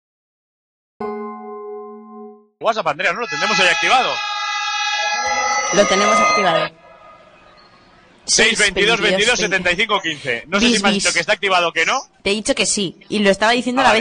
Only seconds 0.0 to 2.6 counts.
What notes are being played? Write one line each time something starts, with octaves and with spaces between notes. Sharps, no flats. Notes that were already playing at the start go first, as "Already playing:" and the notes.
A3 G#4 F#5 C6